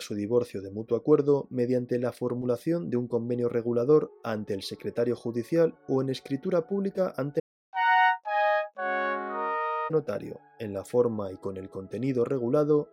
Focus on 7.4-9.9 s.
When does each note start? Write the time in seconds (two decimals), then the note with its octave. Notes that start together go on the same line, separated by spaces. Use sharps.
7.76 F#5 A#5
8.27 D#5 G#5
8.78 G#3 C#4 F#4 C#5 F#5
9.30 A#4 D#5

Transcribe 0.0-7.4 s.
su divorcio de mutuo acuerdo mediante la formulación de un convenio regulador ante el secretario judicial o en escritura pública ante